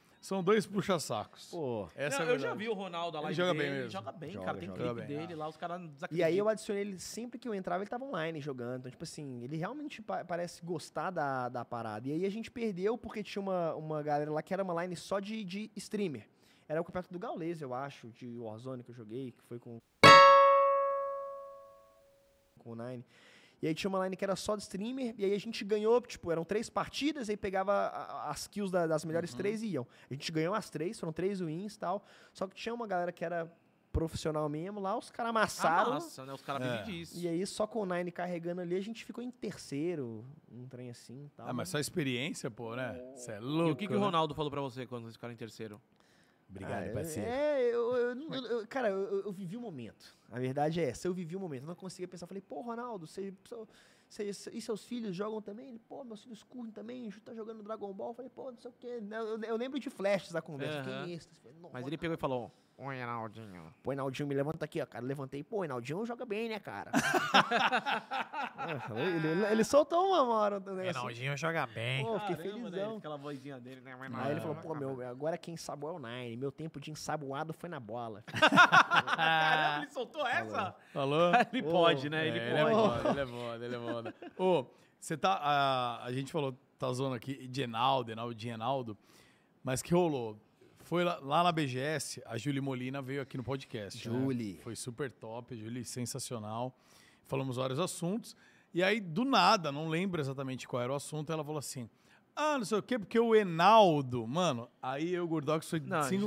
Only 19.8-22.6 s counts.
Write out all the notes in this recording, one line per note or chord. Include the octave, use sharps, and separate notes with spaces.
C#5 E5 A#5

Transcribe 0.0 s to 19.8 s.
são dois puxa-sacos. Pô. Essa Não, é a eu já vi o Ronaldo lá Ele joga bem dele, mesmo. Ele joga bem, Joga, cara. Tem joga clipe bem. dele lá, os caras E desacreditam. aí eu adicionei ele, sempre que eu entrava, ele tava online jogando. Então, tipo assim, ele realmente pa- parece gostar da, da parada. E aí a gente perdeu porque tinha uma, uma galera lá que era uma line só de, de streamer. Era o campeonato do Gaules, eu acho, de Warzone que eu joguei, que foi com,